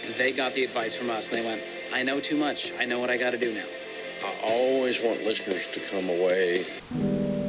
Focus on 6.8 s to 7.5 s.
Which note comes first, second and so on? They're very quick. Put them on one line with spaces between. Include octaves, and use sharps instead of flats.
B3 D#3 G#3 G3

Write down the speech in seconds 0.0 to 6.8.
they got the advice from us and they went, I know too much. I know what I got to do now. I always want listeners to come away